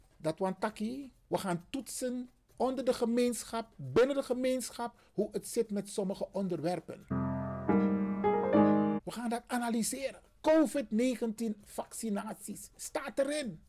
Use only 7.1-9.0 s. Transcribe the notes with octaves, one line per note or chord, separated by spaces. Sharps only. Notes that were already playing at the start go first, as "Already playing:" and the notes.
Already playing: F2 C3 G3
G#2 G3 A#3
G#4
A#4
C5
G#2 D#3 G#3 D5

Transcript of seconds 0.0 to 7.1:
Dat want taki, we gaan toetsen onder de gemeenschap, binnen de gemeenschap, hoe het zit met sommige onderwerpen.